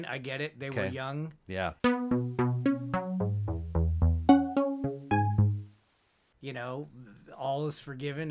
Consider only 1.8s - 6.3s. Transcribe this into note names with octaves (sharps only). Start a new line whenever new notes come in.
B3
B2
B2
C#4
F#3
G#2
E2
E2
E2
C#4 F#5
C#4
C#3
G#2 G#5
G#2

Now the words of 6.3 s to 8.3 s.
You know, all is forgiven.